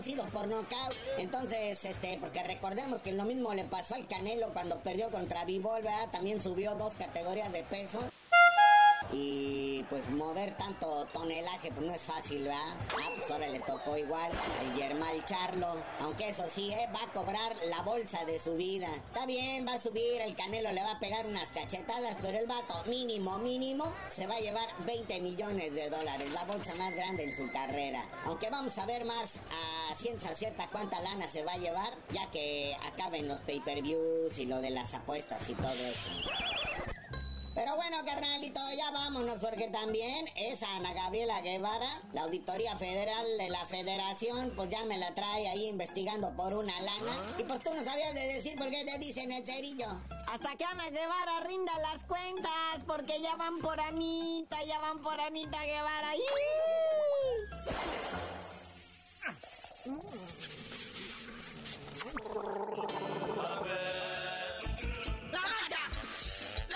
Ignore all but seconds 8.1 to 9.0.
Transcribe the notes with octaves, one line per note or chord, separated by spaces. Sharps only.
F5
G#5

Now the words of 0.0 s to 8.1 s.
sido por nocaut. Entonces, este, porque recordemos que lo mismo le pasó al Canelo cuando perdió contra Bivol, ¿verdad? También subió dos categorías de peso.